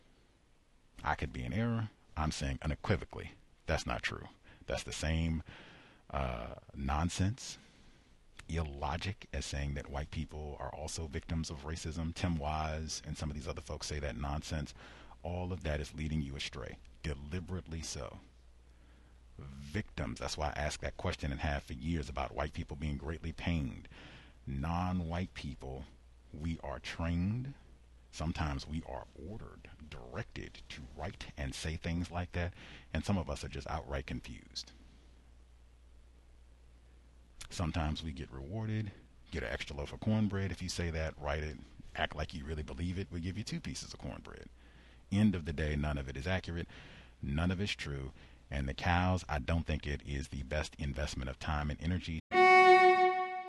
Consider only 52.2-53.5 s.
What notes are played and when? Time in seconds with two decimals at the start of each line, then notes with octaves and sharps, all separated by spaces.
52.33 F#4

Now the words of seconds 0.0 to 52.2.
I could be in error. I'm saying unequivocally that's not true. That's the same uh, nonsense illogic as saying that white people are also victims of racism. Tim Wise and some of these other folks say that nonsense. All of that is leading you astray, deliberately so. Victims, that's why I asked that question and have for years about white people being greatly pained. Non white people, we are trained. Sometimes we are ordered, directed to write and say things like that, and some of us are just outright confused. Sometimes we get rewarded, get an extra loaf of cornbread. If you say that, write it, act like you really believe it, we give you two pieces of cornbread. End of the day, none of it is accurate, none of it's true. And the cows, I don't think it is the best investment of time and energy